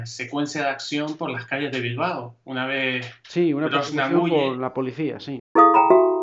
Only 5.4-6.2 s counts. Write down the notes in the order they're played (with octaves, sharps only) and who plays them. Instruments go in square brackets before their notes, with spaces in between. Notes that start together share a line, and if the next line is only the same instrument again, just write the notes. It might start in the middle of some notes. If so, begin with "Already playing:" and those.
[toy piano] E4 G#4 A4 F5 D#6
G5 G#5 A#5 B5
F#4 G4 E5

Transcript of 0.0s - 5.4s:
secuencia de acción por las calles de Bilbao. Una vez. Sí, una persecución por la policía, sí.